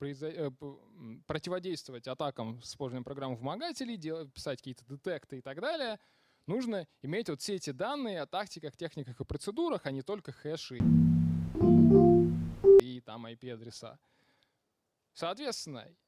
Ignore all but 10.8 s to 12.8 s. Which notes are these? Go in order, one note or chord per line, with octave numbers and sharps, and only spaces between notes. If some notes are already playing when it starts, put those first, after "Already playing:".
Already playing: G2 E3 A#3
E4
G2 E3 A#3 F4
E4
G4
F4
G4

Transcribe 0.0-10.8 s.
Э, противодействовать атакам с использованием программ вымогателей, делать, писать какие-то детекты и так далее, нужно иметь вот все эти данные о тактиках, техниках и процедурах, а не только хэши